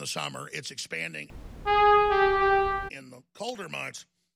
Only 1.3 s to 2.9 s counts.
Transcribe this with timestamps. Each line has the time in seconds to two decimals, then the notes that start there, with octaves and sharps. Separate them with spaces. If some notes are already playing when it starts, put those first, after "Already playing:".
1.66 G#4
2.11 G4
2.40 G4